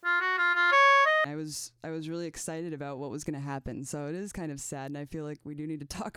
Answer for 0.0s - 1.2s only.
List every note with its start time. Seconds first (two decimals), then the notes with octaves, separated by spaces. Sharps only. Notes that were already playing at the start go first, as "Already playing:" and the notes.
0.04 F4
0.21 F#4
0.38 F4
0.55 F4
0.72 C#5
1.06 D#5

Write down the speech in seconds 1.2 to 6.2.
I was I was really excited about what was going to happen. So it is kind of sad and I feel like we do need to talk